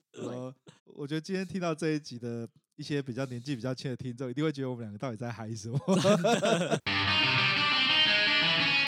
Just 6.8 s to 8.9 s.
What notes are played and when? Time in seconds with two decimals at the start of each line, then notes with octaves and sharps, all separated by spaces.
6.87 G2
7.08 D#4
7.23 C3
7.38 G3
7.57 D4
7.73 C4
7.90 D#4
8.07 G#3
8.27 D4
8.42 E3
8.60 C#4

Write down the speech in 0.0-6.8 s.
对 呃，我觉得今天听到这一集的一些比较年纪比较轻的听众，一定会觉得我们两个到底在嗨什么？